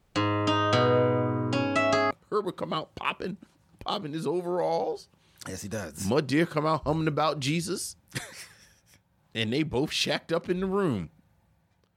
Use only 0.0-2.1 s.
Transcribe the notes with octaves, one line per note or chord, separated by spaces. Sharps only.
G#2
D#4
B2
C#4
E5
G#4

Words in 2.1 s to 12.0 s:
Herbert come out popping, popping his overalls. Yes, he does. Mu'Dear come out humming about Jesus, and they both shacked up in the room.